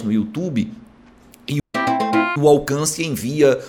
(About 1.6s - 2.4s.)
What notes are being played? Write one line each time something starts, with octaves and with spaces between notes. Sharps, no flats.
C4 E4 G4
C4 E4
A3 C4
C4 E4 F4